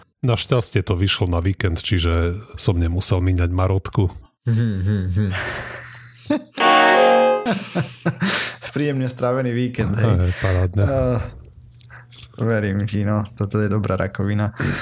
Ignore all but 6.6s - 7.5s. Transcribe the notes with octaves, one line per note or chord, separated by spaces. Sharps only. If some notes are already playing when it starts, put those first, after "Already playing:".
Already playing: F#2 D#3 F#3 A#3 D#4 F#4
G#4 C5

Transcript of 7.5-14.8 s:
Príjemne strávený víkend, hej. Parádne. Uh, verím ti, no. Toto je dobrá rakovina.